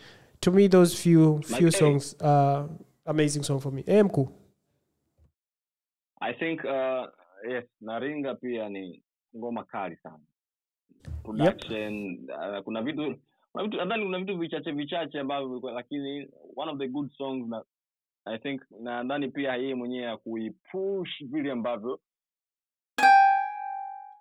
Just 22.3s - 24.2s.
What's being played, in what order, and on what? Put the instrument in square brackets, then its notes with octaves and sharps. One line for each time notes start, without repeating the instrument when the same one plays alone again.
[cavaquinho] G5 G#5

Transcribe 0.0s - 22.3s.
to me those few few Like, songs are amazing song for me. Eh, mkuu i think uh, yes naringa pia ni ngoma kali sana. Production uh, kuna vitu kuna vitu nadhani kuna vitu vichache vichache ambavyo lakini one of the good songs na i think nadhani pia yeye mwenyewe ya kuipush vile ambavyo